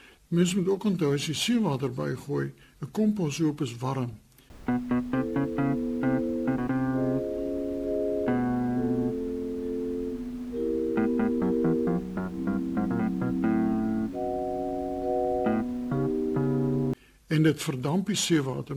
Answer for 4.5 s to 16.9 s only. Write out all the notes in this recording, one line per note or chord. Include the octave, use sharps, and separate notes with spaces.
B2 B3
B2
C3 E4 A4 C5
C#3
C#3 B3
C3 E4 A4 C5
C3 C#4
B2
C3
F4 G#4 C5 D#5
C#4
F4 G#4 C5 D#5
B2 A3
C4 F4 A4
A3
C4 F4 A4
B3
E4 G4 A#4
A2 B3
A2
F#2 E4 G4 A#4
E2
F2 F#3
F#2
A3 C4 E4
G2
G#2 F#3
A#2
A2
B2 A3 C4 E4
A2
C#4
F#4 B4 D#5 F#5
C#4
F#4 B4 D#5 F#5
A2 B3
C#3 D#4 G4
C#3 B3